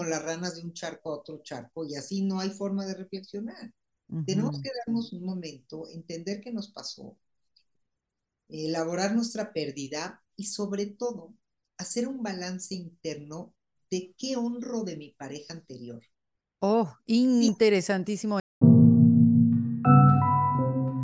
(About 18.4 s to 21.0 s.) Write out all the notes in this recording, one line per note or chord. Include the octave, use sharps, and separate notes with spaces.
A2 C3 E3 A#3
G2 C#3 B3 F#5 E6
B5
C3 C4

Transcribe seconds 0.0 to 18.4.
las ranas de un charco a otro charco y así no hay forma de reflexionar. Tenemos que darnos un momento, entender qué nos pasó, elaborar nuestra pérdida y sobre todo hacer un balance interno de qué honro de mi pareja anterior. Oh, interesantísimo